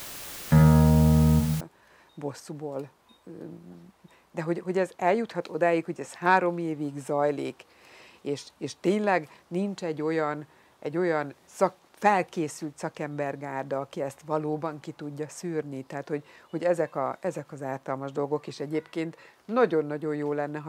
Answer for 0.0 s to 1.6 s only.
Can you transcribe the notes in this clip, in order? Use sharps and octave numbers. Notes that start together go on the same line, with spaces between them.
D#2